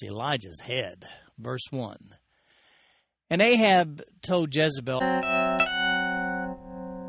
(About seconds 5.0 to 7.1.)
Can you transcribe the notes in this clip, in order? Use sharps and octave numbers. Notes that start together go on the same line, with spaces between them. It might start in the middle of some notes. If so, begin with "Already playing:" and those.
Already playing: F#3 C4
E5
E5
F#5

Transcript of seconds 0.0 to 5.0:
Elijah's head. Verse 1. And Ahab told Jezebel